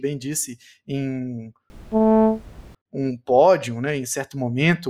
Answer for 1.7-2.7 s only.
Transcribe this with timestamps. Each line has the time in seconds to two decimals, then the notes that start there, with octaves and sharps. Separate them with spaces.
1.93 A3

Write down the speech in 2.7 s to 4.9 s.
um pódio, né, em certo momento.